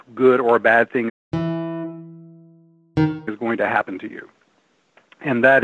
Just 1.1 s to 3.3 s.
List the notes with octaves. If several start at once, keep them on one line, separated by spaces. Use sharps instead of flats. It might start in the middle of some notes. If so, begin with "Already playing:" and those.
E3
D#3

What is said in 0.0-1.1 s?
good or bad thing